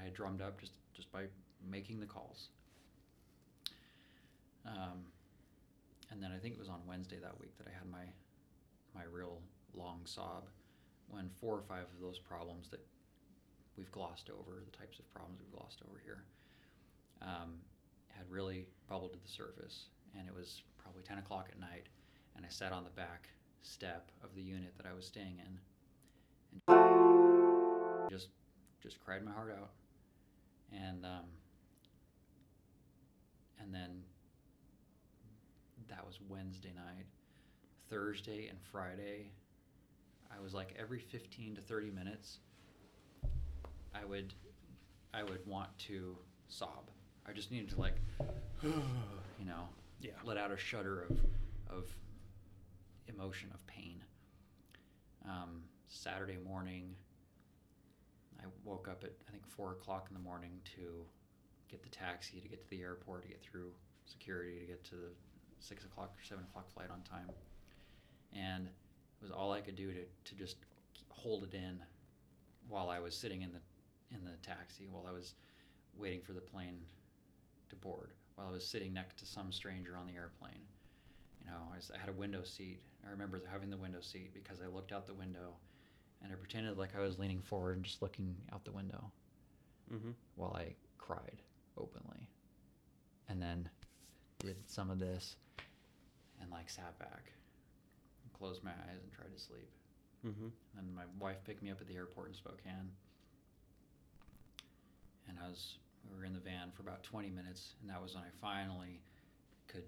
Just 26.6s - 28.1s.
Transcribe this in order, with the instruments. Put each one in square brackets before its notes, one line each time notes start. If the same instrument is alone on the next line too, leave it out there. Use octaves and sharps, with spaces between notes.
[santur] F3 A3 F#4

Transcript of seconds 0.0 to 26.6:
I had drummed up just just by making the calls. Um, and then I think it was on Wednesday that week that I had my my real long sob when four or five of those problems that we've glossed over, the types of problems we've glossed over here, um, had really bubbled to the surface. And it was probably 10 o'clock at night, and I sat on the back step of the unit that I was staying in and